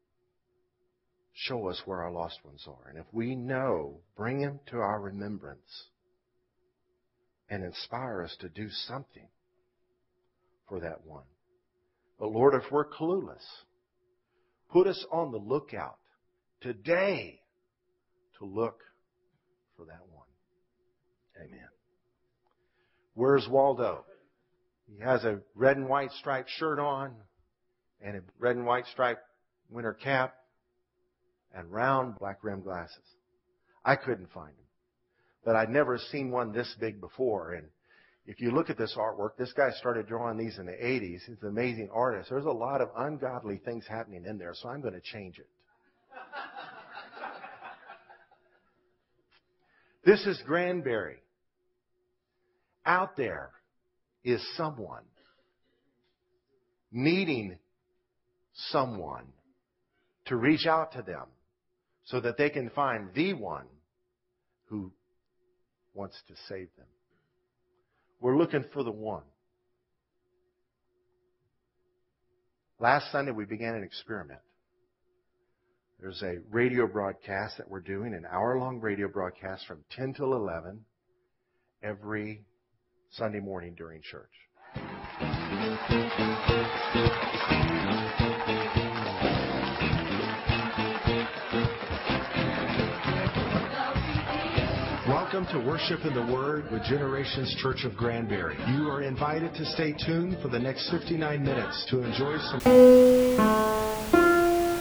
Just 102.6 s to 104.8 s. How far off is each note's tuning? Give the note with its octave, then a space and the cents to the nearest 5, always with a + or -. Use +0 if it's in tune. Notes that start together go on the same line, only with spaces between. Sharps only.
B3 +35
A3 -30
F4 -20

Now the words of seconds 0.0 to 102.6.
show us where our lost ones are. And if we know, bring them to our remembrance and inspire us to do something for that one. But Lord, if we're clueless, put us on the lookout today to look for that one. Amen. Where's Waldo? He has a red and white striped shirt on, and a red and white striped winter cap and round black rimmed glasses. I couldn't find him. But I'd never seen one this big before. And if you look at this artwork, this guy started drawing these in the 80s. He's an amazing artist. There's a lot of ungodly things happening in there, so I'm going to change it. this is Granbury. Out there is someone needing someone to reach out to them so that they can find the one who wants to save them. We're looking for the one. Last Sunday we began an experiment. There's a radio broadcast that we're doing, an hour long radio broadcast from 10 till 11 every Sunday morning during church. Welcome to Worship in the Word with Generations Church of Granbury. You are invited to stay tuned for the next 59 minutes to enjoy some